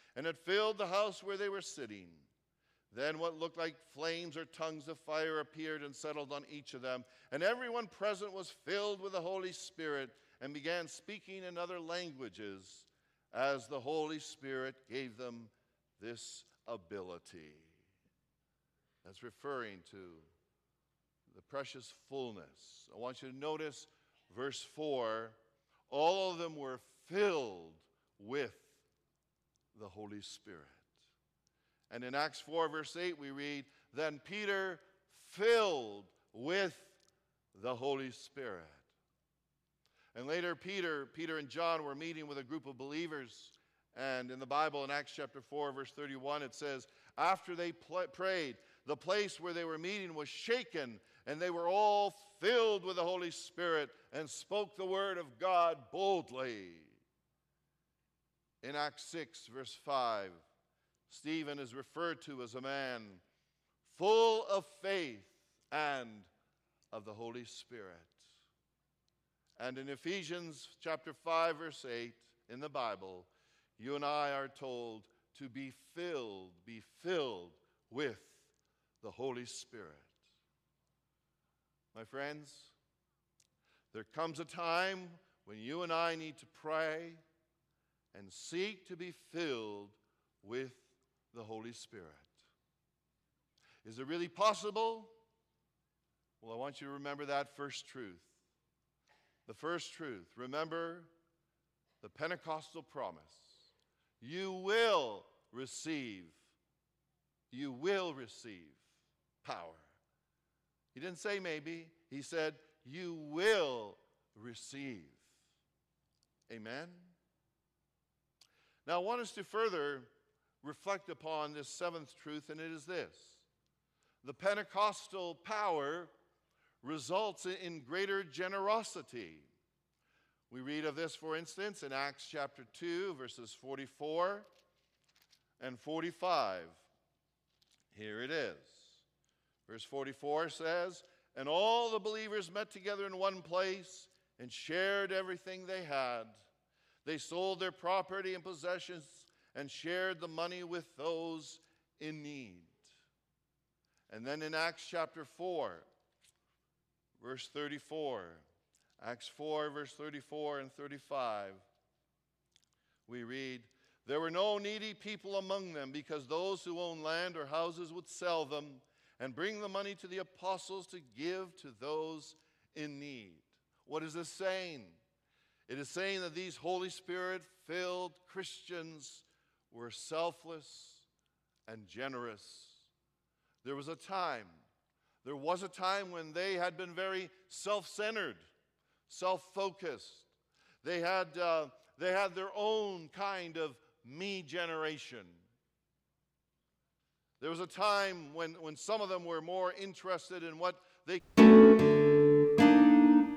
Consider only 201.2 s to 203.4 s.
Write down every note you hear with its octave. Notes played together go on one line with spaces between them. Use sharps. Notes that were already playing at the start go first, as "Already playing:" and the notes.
A3 B3 C#4 D4 F#4 A4
D3
A#3 D4 D#4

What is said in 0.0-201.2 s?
and it filled the house where they were sitting. Then what looked like flames or tongues of fire appeared and settled on each of them, and everyone present was filled with the Holy Spirit and began speaking in other languages as the Holy Spirit gave them this ability. That's referring to the precious fullness. I want you to notice verse 4 all of them were filled with the Holy Spirit. And in Acts 4, verse 8, we read, Then Peter filled with the Holy Spirit. And later, Peter, Peter and John were meeting with a group of believers. And in the Bible, in Acts chapter 4, verse 31, it says, After they pl- prayed, the place where they were meeting was shaken, and they were all filled with the Holy Spirit and spoke the word of God boldly. In Acts 6, verse 5, Stephen is referred to as a man full of faith and of the Holy Spirit. And in Ephesians chapter 5 verse 8 in the Bible, you and I are told to be filled, be filled with the Holy Spirit. My friends, there comes a time when you and I need to pray and seek to be filled with the Holy Spirit. Is it really possible? Well, I want you to remember that first truth. The first truth. Remember the Pentecostal promise. You will receive, you will receive power. He didn't say maybe, he said, You will receive. Amen? Now, I want us to further reflect upon this seventh truth, and it is this the Pentecostal power results in greater generosity. We read of this, for instance, in Acts chapter 2, verses 44 and 45. Here it is. Verse 44 says, And all the believers met together in one place and shared everything they had. They sold their property and possessions and shared the money with those in need. And then in Acts chapter 4, verse 34, Acts 4, verse 34 and 35, we read, There were no needy people among them because those who owned land or houses would sell them and bring the money to the apostles to give to those in need. What is this saying? It is saying that these Holy Spirit filled Christians were selfless and generous. There was a time, there was a time when they had been very self centered, self focused. They, had, uh, they had their own kind of me generation. There was a time when, when some of them were more interested in what they